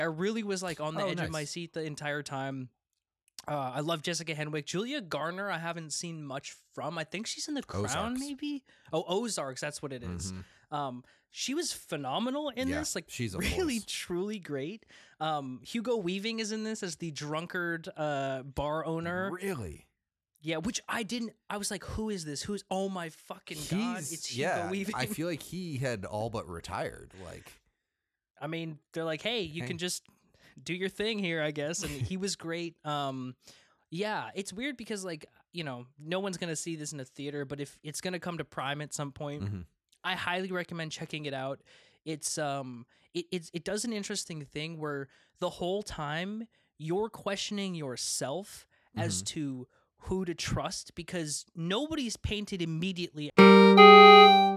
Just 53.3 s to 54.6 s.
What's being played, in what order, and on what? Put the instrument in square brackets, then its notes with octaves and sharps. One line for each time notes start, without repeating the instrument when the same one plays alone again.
[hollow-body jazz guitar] G3 [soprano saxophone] A#4
[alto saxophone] G#4 [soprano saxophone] G5